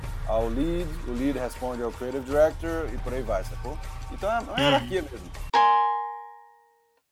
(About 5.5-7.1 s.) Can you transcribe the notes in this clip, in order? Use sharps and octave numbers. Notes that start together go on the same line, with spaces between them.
A#4 G#5 C6